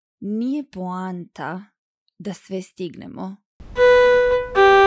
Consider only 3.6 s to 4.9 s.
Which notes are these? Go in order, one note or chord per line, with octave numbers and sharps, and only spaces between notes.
B4
G4